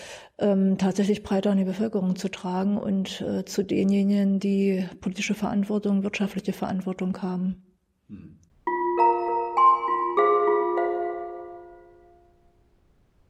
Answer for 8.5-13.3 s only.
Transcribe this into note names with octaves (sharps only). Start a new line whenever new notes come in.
F4
A#4 F5 A#5
A#4
G#5 C6
F4
G#4 C5 F5
F4
C5 F5